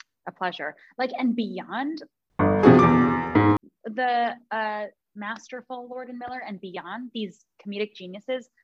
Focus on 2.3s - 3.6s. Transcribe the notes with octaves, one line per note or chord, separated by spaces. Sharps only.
G1
C3 F3 F#4 G#4
E2 D6
G#2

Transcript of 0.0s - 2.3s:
a pleasure. Like, and beyond